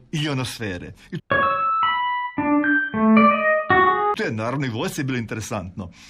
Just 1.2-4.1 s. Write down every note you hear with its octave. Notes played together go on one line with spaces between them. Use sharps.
C#5
E6
B5
D4
G6
A3
D5
D#5
F#4
G#4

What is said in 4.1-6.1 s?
to je naravno i vojsci bilo interesantno.